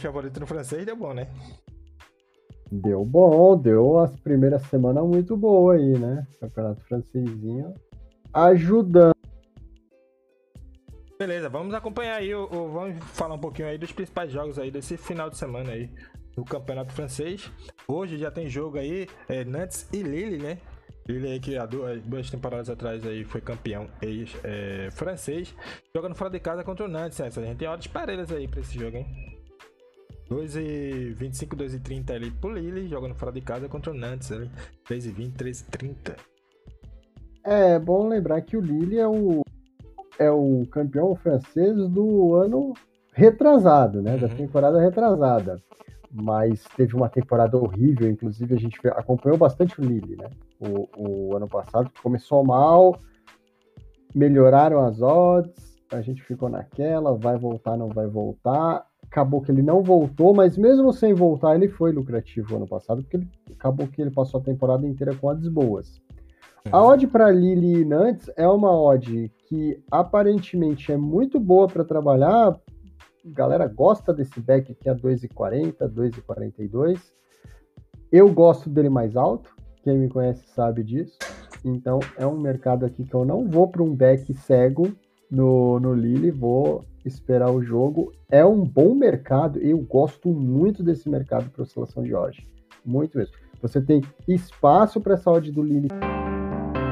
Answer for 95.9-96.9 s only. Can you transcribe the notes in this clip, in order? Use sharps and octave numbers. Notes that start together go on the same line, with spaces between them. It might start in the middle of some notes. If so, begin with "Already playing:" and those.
Already playing: G3
D2 G4 C5
G3
D2
C3 C5 E5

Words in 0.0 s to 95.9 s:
favoritos no francês deu bom, né? Deu bom, deu as primeiras semanas muito boa aí, né? Campeonato francesinho ajudando. Beleza, vamos acompanhar aí, o, vamos falar um pouquinho aí dos principais jogos aí desse final de semana aí do Campeonato Francês. Hoje já tem jogo aí, é, Nantes e Lille, né? Lille aí que há duas, duas temporadas atrás aí foi campeão ex, é, francês, jogando fora de casa contra o Nantes. Né? A gente tem horas parelhas aí pra esse jogo, hein? 2 e 25, 2 e 30 ali pro Lille, jogando fora de casa contra o Nantes ali. 3 e 20, 3 e 30. É bom lembrar que o Lille é o, é o campeão francês do ano retrasado, né? Uhum. Da temporada retrasada. Mas teve uma temporada horrível, inclusive a gente acompanhou bastante o Lille, né? O, o ano passado começou mal, melhoraram as odds, a gente ficou naquela, vai voltar, não vai voltar acabou que ele não voltou, mas mesmo sem voltar, ele foi lucrativo ano passado, porque ele, acabou que ele passou a temporada inteira com odds boas. É. A odd para Lili Nantes é uma odd que aparentemente é muito boa para trabalhar. A galera gosta desse back aqui a 2,40, 2,42. Eu gosto dele mais alto, quem me conhece sabe disso. Então é um mercado aqui que eu não vou para um back cego no, no Lille, vou esperar o jogo. É um bom mercado, eu gosto muito desse mercado para oscilação de hoje. Muito mesmo. Você tem espaço para essa odd do Lille